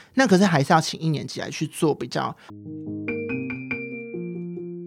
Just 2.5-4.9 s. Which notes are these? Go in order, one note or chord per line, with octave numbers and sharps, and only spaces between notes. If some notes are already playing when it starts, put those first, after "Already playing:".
Already playing: G#2
D#3
G#2
A#3 D7
C3 D#7
C3 D7
A#3 D7
A#3
F3
F3
F3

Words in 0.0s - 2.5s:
那可是还是要请一年级来去做比较